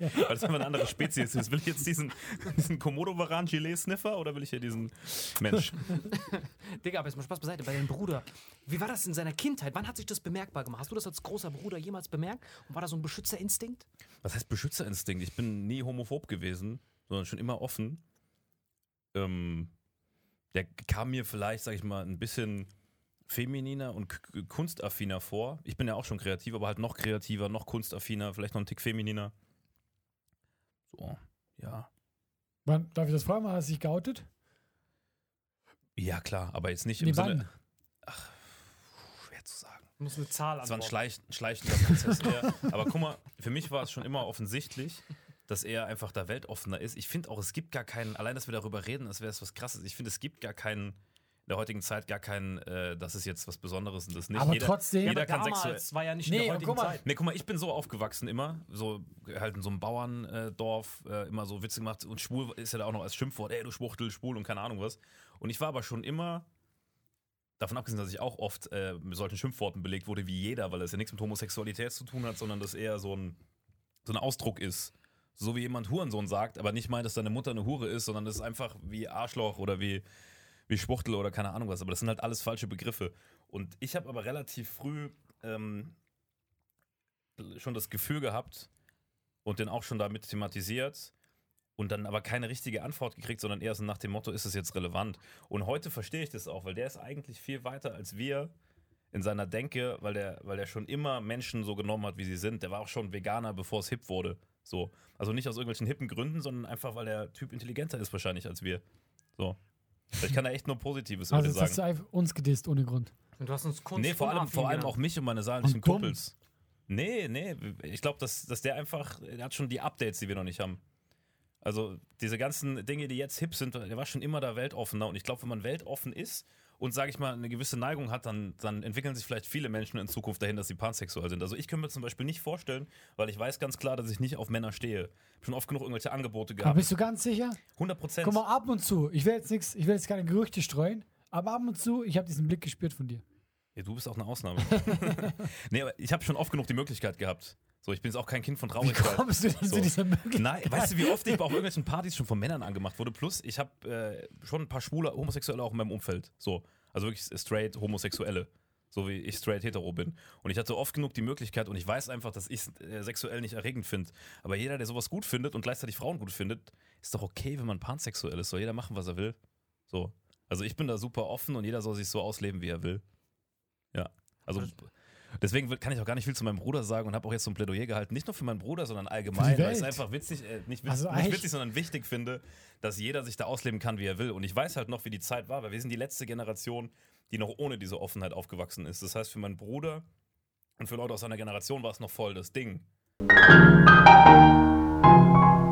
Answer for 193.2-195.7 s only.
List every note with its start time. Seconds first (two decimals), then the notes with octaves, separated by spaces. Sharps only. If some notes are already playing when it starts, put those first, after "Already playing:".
Already playing: G2 G#3
193.30 A#6
193.37 G#6
193.43 G6
193.48 D#2 C#3 F3 F6 G#6
193.87 D#6 G6
194.06 G5 A#5
194.26 D#2 D#3 A#3 D#4 G5 A#5
195.04 C#2 C3 F3 G#5 C6
195.35 C#6
195.42 G#5 C6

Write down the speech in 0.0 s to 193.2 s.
Weil das einfach eine andere Spezies ist. Will ich jetzt diesen, diesen Komodo-Varan-Gilet-Sniffer oder will ich hier diesen Mensch? Digga, aber jetzt mal Spaß beiseite. Bei deinem Bruder, wie war das in seiner Kindheit? Wann hat sich das bemerkbar gemacht? Hast du das als großer Bruder jemals bemerkt? Und war da so ein Beschützerinstinkt? Was heißt Beschützerinstinkt? Ich bin nie homophob gewesen, sondern schon immer offen. Ähm, der kam mir vielleicht, sag ich mal, ein bisschen femininer und kunstaffiner vor. Ich bin ja auch schon kreativ, aber halt noch kreativer, noch kunstaffiner, vielleicht noch ein Tick femininer. So, ja. Wann, darf ich das fragen? Hast du dich geoutet? Ja, klar, aber jetzt nicht im Nee, Sinne. wann? Schwer zu sagen. Du musst eine Zahl Das war ein schleich, schleichender Prozess. eher. Aber guck mal, für mich war es schon immer offensichtlich, dass er einfach da weltoffener ist. Ich finde auch, es gibt gar keinen, allein, dass wir darüber reden, als wäre es was krasses. Ich finde, es gibt gar keinen, in der heutigen Zeit gar keinen, äh, das ist jetzt was Besonderes und das nicht. Aber jeder, trotzdem- jeder Aber kann sexuell. damals war ja nicht Nee, in der heutigen guck mal. Zeit. Nee, guck mal, ich bin so aufgewachsen immer, so halt in so einem Bauerndorf, äh, immer so Witze gemacht und schwul ist ja da auch noch als Schimpfwort, ey, du Schwuchtel, schwul und keine Ahnung was. Und ich war aber schon immer, davon abgesehen, dass ich auch oft äh, mit solchen Schimpfworten belegt wurde, wie jeder, weil das ja nichts mit Homosexualität zu tun hat, sondern das eher so ein, so ein Ausdruck ist. So wie jemand Hurensohn sagt, aber nicht meint, dass deine Mutter eine Hure ist, sondern das ist einfach wie Arschloch oder wie, wie Schwuchtel oder keine Ahnung was. Aber das sind halt alles falsche Begriffe. Und ich habe aber relativ früh ähm, schon das Gefühl gehabt und den auch schon damit thematisiert und dann aber keine richtige Antwort gekriegt, sondern eher so nach dem Motto, ist es jetzt relevant? Und heute verstehe ich das auch, weil der ist eigentlich viel weiter als wir in seiner Denke, weil der, weil der schon immer Menschen so genommen hat, wie sie sind. Der war auch schon Veganer, bevor es hip wurde. So. Also nicht aus irgendwelchen hippen Gründen, sondern einfach, weil der Typ intelligenter ist wahrscheinlich als wir. So. Ich kann da echt nur Positives Also den jetzt hast sagen. du uns gedisst ohne Grund. Und du hast uns Kunst Nee, vor allem, vor allem auch mich und meine saarländischen. Kumpels. Nee, nee, ich glaube, dass, dass der einfach, der hat schon die Updates, die wir noch nicht haben. Also diese ganzen Dinge, die jetzt hip sind, der war schon immer da weltoffener. Und ich glaube, wenn man weltoffen ist und, sage ich mal, eine gewisse Neigung hat, dann, dann entwickeln sich vielleicht viele Menschen in Zukunft dahin, dass sie pansexuell sind. Also ich könnte mir zum Beispiel nicht vorstellen, weil ich weiß ganz klar, dass ich nicht auf Männer stehe. Ich habe schon oft genug irgendwelche Angebote Aber gehabt. bist du ganz sicher? 100 Prozent. Guck mal, ab und zu, ich will jetzt nichts, ich will jetzt keine Gerüchte streuen, aber ab und zu, ich habe diesen Blick gespürt von dir. Ja, du bist auch eine Ausnahme. nee, aber ich habe schon oft genug die Möglichkeit gehabt. So, ich bin jetzt auch kein Kind von Wie Traurigkeit. kommst du denn So. zu dieser Möglichkeit? Nein, weißt du, wie oft ich bei auch irgendwelchen Partys schon von Männern angemacht wurde? Plus, ich habe äh, schon ein paar schwule Homosexuelle auch in meinem Umfeld. So. Also wirklich straight Homosexuelle. So wie ich straight hetero bin. Und ich hatte oft genug die Möglichkeit und ich weiß einfach, dass ich es äh, sexuell nicht erregend finde. Aber jeder, der sowas gut findet und gleichzeitig Frauen gut findet, ist doch okay, wenn man pansexuell ist. Soll jeder machen, was er will. So. Also ich bin da super offen und jeder soll sich so ausleben, wie er will. Ja. Also deswegen kann ich auch gar nicht viel zu meinem Bruder sagen und habe auch jetzt so ein Plädoyer gehalten. Nicht nur für meinen Bruder, sondern allgemein, weil ich es einfach witzig, äh, nicht, witz, Also nicht witzig, sondern wichtig finde, dass jeder sich da ausleben kann, wie er will. Und ich weiß halt noch, wie die Zeit war, weil wir sind die letzte Generation, die noch ohne diese Offenheit aufgewachsen ist. Das heißt, für meinen Bruder und für Leute aus seiner Generation war es noch voll das Ding,